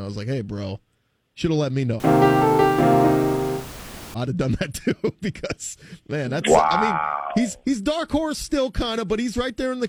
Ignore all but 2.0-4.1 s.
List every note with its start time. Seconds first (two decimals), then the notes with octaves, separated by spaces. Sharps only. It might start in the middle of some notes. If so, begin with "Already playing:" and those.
2.04 C3 D#3 A#3
2.22 G4
2.41 A4
2.59 G4
2.78 C3 D#3 A#3 F4
3.04 D#4